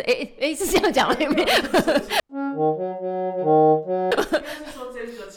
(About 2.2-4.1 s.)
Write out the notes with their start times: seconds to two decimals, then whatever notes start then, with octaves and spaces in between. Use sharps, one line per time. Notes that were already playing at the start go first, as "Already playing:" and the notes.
2.32 C#4
2.53 D#3
2.76 F#3
2.98 F#3
3.33 F#3
3.41 D#3
3.85 F#3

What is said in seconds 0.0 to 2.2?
哎哎哎，是这样讲吗？应该是